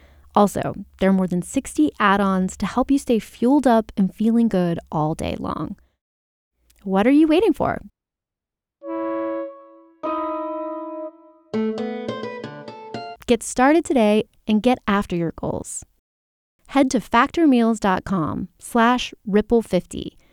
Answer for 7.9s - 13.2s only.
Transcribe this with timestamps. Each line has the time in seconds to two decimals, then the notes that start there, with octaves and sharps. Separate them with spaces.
8.84 E4 C#5
10.03 D#4 E4 D#5
11.54 A3
11.78 B3
12.08 C5
12.23 B4
12.44 D3
12.68 A4
12.94 F5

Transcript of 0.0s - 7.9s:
Also, there are more than 60 add ons to help you stay fueled up and feeling good all day long. What are you waiting for?